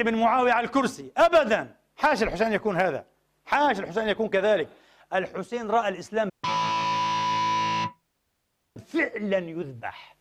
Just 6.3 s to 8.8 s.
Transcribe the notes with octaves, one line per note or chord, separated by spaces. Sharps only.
A2 E3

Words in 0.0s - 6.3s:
بن معاوية على الكرسي. أبدا. حاشا الحسين يكون هذا. حاشا الحسين يكون كذلك. الحسين رأى الإسلام